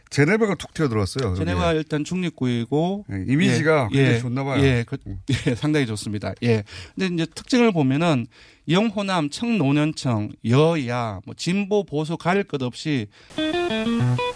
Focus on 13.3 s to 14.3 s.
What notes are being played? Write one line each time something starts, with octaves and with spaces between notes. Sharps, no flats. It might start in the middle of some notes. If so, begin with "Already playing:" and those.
D#4
F4
A3
A#3
B2
B4